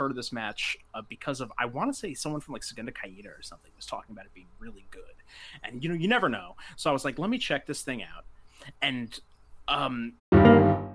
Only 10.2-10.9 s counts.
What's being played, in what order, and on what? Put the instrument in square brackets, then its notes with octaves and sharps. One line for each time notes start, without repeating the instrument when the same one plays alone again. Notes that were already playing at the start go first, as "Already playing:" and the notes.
[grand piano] G1 G2 D#3 G3
[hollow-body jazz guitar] A#3